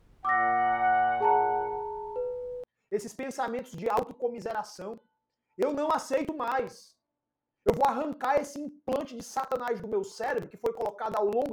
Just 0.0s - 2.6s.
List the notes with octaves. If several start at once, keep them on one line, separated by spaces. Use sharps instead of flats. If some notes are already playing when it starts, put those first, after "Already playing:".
A#2 F#5 D6 E6 A#6
G#4 A5 A#5
B4